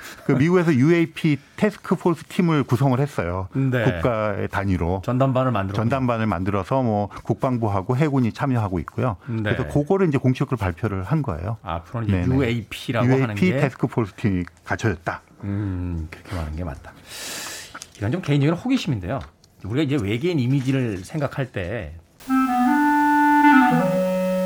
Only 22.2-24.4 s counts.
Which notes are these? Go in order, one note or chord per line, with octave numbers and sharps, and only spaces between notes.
C4
B3
D4
D4
C4
B3
E3
F#3